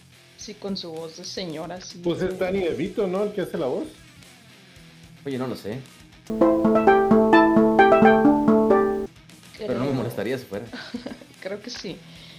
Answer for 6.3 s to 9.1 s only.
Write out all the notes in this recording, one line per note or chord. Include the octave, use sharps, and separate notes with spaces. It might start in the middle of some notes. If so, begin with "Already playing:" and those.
Already playing: A3
E4 C5
A3
E5
G4 G5
A3
E4 A5
A3
G4 G5
E5
A3 G5
D4
A3
G4 D5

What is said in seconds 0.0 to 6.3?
sí, con su voz de señora. Sí, pues es Danny DeVito, ¿no? El que hace la voz. Oye, no lo sé.